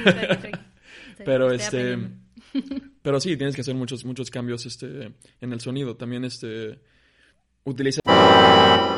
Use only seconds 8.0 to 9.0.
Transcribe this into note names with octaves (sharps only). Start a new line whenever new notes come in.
F#2 A2 E3 G3 C4 B5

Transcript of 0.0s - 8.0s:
perfecto. Pero este pero sí, tienes que hacer muchos, muchos cambios este, en el sonido. También este, utiliza